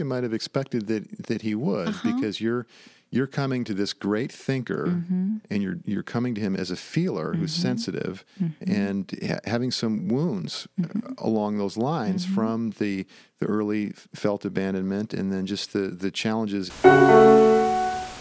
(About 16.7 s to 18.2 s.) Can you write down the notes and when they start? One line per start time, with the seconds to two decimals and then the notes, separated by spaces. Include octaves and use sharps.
16.84 C#3 F#4 F#5
17.09 A3